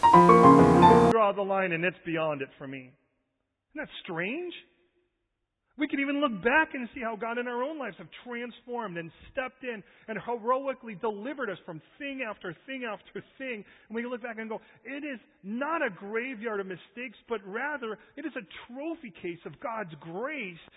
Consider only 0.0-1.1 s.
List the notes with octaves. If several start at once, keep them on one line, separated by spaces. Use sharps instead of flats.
A#5
F3 B5
A#3 C#6
C#3 C6
E2
F3
A5
A#3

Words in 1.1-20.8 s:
draw the line and it's beyond it for me. Isn't that strange? We can even look back and see how God in our own lives have transformed and stepped in and heroically delivered us from thing after thing after thing. And we can look back and go, it is not a graveyard of mistakes, but rather it is a trophy case of God's grace.